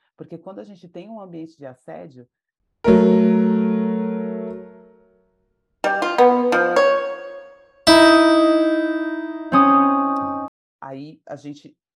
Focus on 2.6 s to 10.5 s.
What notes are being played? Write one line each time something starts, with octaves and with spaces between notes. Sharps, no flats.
F#3 A3 A#4
G3
F4
B3
F3
C#5
D#4 E4
C4 C#4 D#6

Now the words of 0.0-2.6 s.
Porque quando a gente tem um ambiente de assédio,